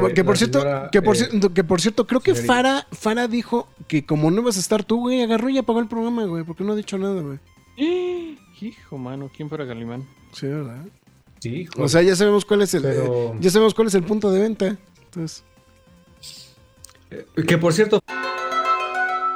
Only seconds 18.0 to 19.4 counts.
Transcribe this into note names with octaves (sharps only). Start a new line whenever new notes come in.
C4 F#4 A4
C5
E5
E5
C5
D#5
F#5
E5